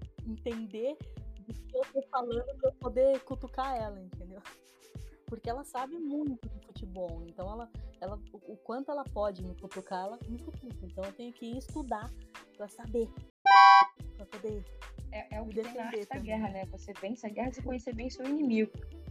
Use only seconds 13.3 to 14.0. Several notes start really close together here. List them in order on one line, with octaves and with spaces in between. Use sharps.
G5 B5 C#6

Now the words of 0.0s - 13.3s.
entender do que eu tô falando pra eu poder cutucar ela, entendeu? Porque ela sabe muito de futebol, então ela, ela, o o quanto ela pode me cutucar, ela me cutuca. Então eu tenho que ir estudar pra saber,